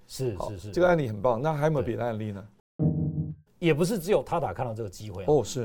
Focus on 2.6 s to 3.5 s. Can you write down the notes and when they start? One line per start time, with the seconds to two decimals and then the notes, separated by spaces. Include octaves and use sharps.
2.79 E2 G2 D3 D#3